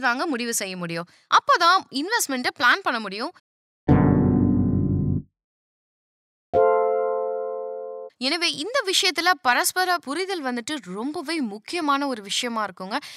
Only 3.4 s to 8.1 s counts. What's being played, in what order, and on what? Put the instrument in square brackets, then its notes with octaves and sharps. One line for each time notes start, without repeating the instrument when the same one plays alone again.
[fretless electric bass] G1 F#2 B2 D3
[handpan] A4 C5 F5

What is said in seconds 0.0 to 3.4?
தாங்க முடிவு செய்ய முடியும். அப்போதான் இன்வெஸ்ட்மெண்ட்டை பிளான் பண்ண முடியும்.